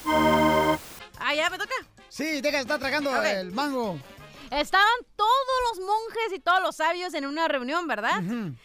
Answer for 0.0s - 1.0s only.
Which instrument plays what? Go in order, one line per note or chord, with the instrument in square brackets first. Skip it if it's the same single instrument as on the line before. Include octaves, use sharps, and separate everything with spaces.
[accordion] D#2 D#4 C6